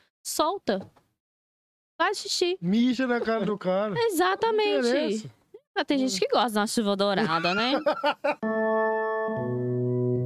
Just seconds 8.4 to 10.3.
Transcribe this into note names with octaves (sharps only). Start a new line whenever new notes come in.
A3
B2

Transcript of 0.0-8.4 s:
Solta. Faz xixi. Mija na cara do cara. Exatamente. Ah, tem gente que gosta de uma chuva dourada, né?